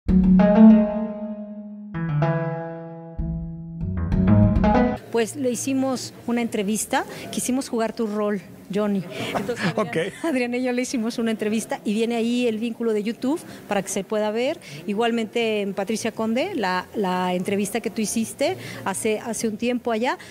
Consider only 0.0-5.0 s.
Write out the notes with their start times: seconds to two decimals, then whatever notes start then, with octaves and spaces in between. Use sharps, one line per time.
0.08 F#3
0.24 F#3
0.39 G#3
0.55 A3
0.70 G#3
1.94 E3
2.08 D3
2.22 E3
3.19 E3
3.81 F#2
3.97 E2
4.12 F#2
4.27 G#2
4.43 F#3
4.56 F#3
4.64 G#3
4.74 B3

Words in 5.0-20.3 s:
pues le hicimos una entrevista, quisimos jugar tu rol Johnny. Entonces, Adrián, okay. Adrián, y yo le hicimos una entrevista y viene ahí el vínculo de YouTube para que se pueda ver. Igualmente en Patricia Conde, la, la, entrevista que tú hiciste hace, hace un tiempo allá,